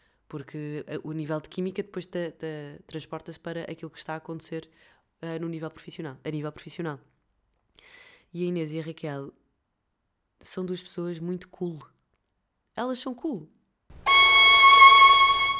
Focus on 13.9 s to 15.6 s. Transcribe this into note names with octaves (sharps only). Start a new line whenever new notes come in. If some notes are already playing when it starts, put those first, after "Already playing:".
C#6